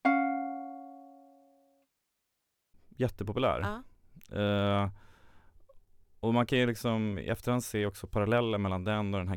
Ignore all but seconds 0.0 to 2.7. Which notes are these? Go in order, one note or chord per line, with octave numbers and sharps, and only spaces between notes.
C#4 F5 F#5